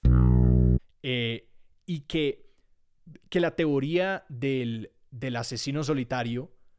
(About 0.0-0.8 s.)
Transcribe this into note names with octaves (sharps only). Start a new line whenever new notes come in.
B1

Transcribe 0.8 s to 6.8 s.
eh, y que, que la teoría del, del asesino solitario